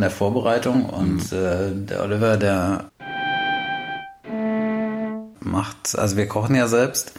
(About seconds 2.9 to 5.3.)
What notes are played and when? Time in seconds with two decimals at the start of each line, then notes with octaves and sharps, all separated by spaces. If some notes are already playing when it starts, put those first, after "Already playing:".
3.05 G5
4.29 A3